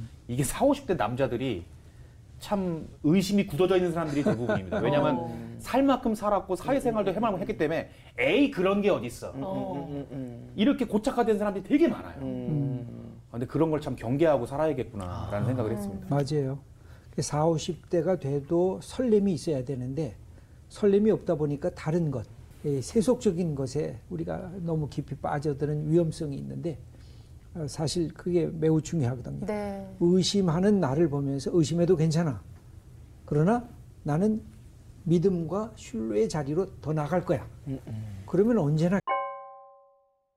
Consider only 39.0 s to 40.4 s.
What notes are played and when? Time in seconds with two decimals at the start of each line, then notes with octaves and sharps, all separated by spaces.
39.07 C#5 G5 C6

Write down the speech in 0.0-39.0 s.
이게 40, 50대 남자들이 참 의심이 굳어져 있는 사람들이 대부분입니다. 왜냐하면 살 만큼 살았고 사회생활도 해만큼 했기 때문에 에이 그런 게 어딨어. 이렇게 고착화된 사람들이 되게 많아요. 아, 근데 그런 걸참 경계하고 살아야겠구나라는 생각을 했습니다. 맞아요. 40, 50대가 돼도 설렘이 있어야 되는데 설렘이 없다 보니까 다른 것, 이 세속적인 것에 우리가 너무 깊이 빠져드는 위험성이 있는데 어, 사실 그게 매우 중요하거든요. 네. 의심하는 나를 보면서 의심해도 괜찮아. 그러나 나는 믿음과 신뢰의 자리로 더 나갈 거야. 그러면 언제나